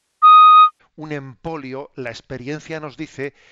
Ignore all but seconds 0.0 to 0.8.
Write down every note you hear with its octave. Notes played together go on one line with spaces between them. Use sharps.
D#6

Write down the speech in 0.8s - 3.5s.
un empolio, la experiencia nos dice